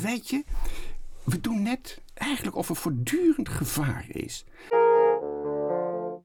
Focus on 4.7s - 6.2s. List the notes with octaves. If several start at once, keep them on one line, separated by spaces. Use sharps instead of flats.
F3 G#4 A#4
D2
D2
D3
F3
D2